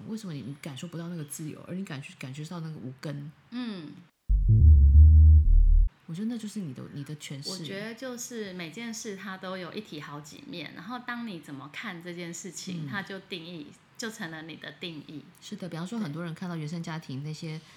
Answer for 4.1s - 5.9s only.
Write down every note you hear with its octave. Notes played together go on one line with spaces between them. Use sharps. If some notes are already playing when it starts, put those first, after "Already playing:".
G1
A2
D#2
C#2
D#2
D1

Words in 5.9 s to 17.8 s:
我觉得那就是你的你的诠释。我觉得就是每件事它都有一体好几面，然后当你怎么看这件事嗯情，它就定义就成了你的定义。是的，比方说很多人看到原生家庭那些